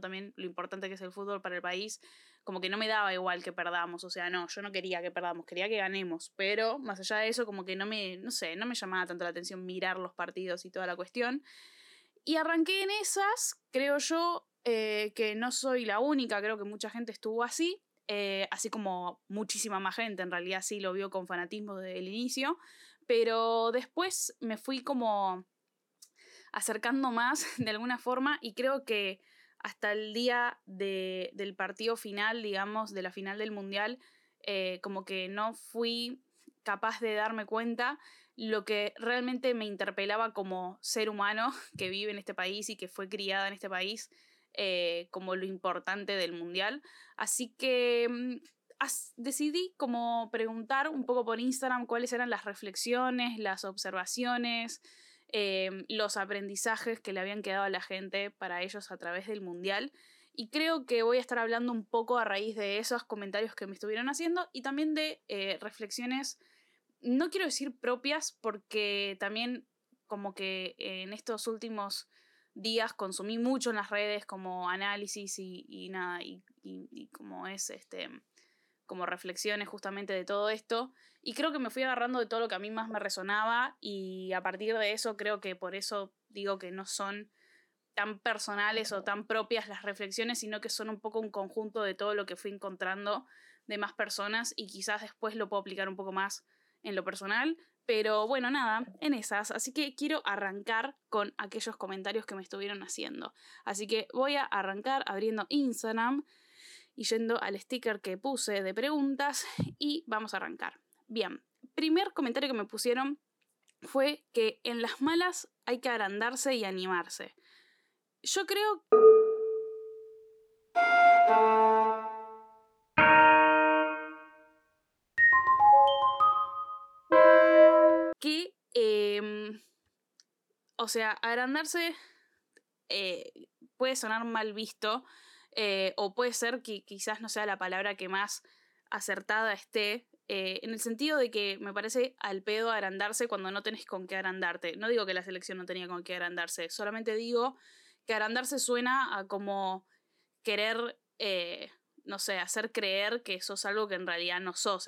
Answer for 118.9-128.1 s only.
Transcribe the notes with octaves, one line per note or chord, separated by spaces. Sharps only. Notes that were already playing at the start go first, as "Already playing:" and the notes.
A4
F5
A3
D#4 A#4 C#5
A#6
C6
C6
G#5
C#5
G7
C6
D#6
E4 C5 D#5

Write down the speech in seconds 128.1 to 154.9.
que, em, o sea, agrandarse eh, puede sonar mal visto, eh, o puede ser que quizás no sea la palabra que más acertada esté, eh, en el sentido de que me parece al pedo agrandarse cuando no tenés con qué agrandarte. No digo que la selección no tenía con qué agrandarse, solamente digo que agrandarse suena a como querer, no sé, hacer creer que sos algo que en realidad no sos,